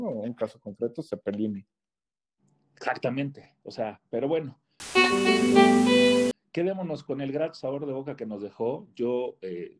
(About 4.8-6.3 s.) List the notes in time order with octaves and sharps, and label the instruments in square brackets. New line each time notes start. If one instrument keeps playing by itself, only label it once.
[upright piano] B3 [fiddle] F#4
[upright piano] G3
[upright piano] A3 [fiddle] F#4
[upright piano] B3
G3
[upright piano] A3 [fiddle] G4
[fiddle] B4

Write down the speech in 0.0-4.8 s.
Un caso concreto, Cepelini. Exactamente, o sea, pero bueno,